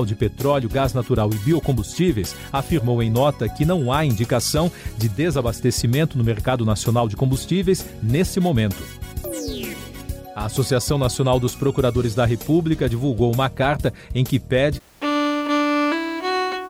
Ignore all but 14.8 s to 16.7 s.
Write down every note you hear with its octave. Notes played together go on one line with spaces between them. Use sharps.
D4
D4
E4
F#4